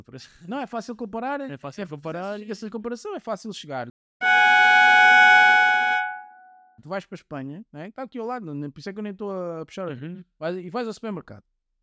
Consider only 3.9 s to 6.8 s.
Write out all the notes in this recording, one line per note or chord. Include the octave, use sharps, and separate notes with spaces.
F#5 G#5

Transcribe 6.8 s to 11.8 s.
Tu vais para a Espanha, né? está aqui ao lado, por isso é que eu nem estou a puxar. Uhum. Vais- e vais ao supermercado.